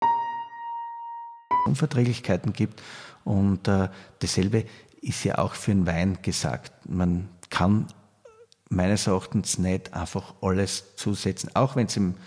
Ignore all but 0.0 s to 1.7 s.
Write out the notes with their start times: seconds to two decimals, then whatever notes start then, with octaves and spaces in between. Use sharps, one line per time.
0.02 A#5
1.51 B5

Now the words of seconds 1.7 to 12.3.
Unverträglichkeiten gibt. Und äh, dasselbe ist ja auch für den Wein gesagt. Man kann meines Erachtens nicht einfach alles zusetzen, auch wenn es im